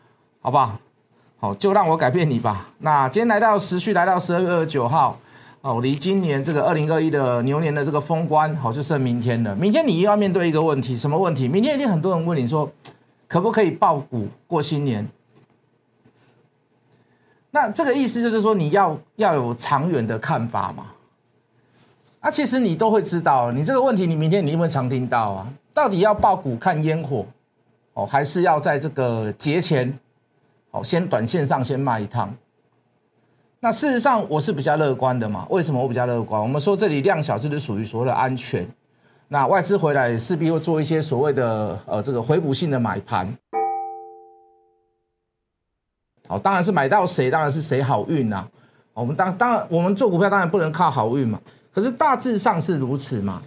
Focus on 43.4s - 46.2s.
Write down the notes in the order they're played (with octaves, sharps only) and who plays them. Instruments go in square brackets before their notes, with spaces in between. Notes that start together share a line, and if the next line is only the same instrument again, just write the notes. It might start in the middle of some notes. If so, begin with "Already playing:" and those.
[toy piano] F4 A4 G5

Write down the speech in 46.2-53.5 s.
好，当然是买到谁，当然是谁好运呐。我们当当然我们做股票当然不能靠好运嘛。可是大致上是如此嘛。